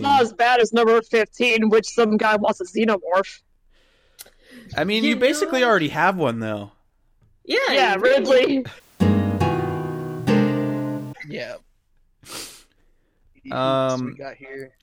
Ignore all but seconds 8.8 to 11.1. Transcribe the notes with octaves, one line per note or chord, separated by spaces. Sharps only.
G2 G#3 A#3 C4 D#4
B2 D#3 E4 F4 G#5
C3 G#3 D4 A4 A#4 C5